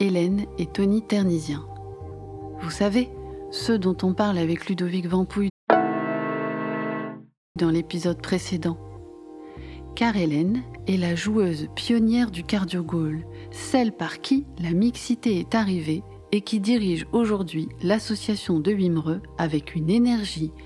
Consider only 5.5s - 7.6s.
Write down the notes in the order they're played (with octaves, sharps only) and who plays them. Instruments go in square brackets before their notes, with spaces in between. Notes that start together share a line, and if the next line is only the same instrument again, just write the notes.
[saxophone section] C3 D#3 A3 [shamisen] E4 F#5